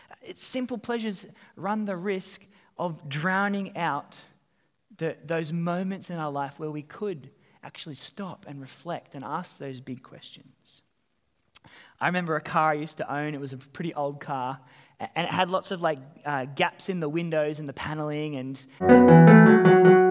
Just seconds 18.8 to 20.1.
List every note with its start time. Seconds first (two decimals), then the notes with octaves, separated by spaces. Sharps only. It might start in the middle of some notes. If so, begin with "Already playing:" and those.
Already playing: F#2 F#4
18.89 B3
19.08 E3
19.27 A3
19.46 F#3
19.65 F#3
19.85 F#3